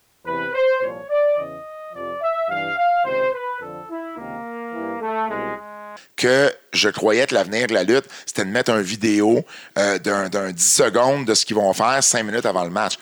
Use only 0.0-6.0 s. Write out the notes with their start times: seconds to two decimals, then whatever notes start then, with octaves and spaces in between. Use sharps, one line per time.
0.26 E2 C3 E3 B4
0.54 C5
0.81 C2 A#2 F3 C#5
1.09 D5
1.37 E2 C#3 E3 D#5
1.93 F2 C3 F3 D5
2.21 E5
2.49 G2 E3 F5
2.77 F5
3.05 C#2 C3 D#3 C5
3.33 B4
3.61 F2 D3 F3 A4
3.90 E4
4.18 C#2 C3 D#3 A#3
4.73 G2 E3
5.01 A3
5.29 C2 B2 G#3
5.57 G#3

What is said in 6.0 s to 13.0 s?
que je croyais que l'avenir de la lutte, c'était de mettre un vidéo euh, d'un, d'un 10 secondes de ce qu'ils vont faire 5 minutes avant le match.